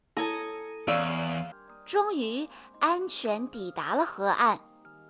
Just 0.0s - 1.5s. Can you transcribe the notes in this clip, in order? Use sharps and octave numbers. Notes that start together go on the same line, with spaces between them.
E4 A4 C#5 G#5 A#5 D#6
E2 C#4 C#5 D5 F5 E6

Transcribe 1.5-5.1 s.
终于安全抵达了河岸。